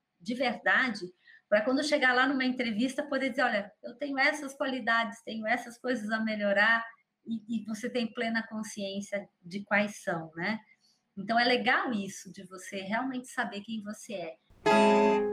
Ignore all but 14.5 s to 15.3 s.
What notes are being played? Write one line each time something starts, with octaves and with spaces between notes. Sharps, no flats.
F#3 G#3 C4 C#4 E4 G#4 A5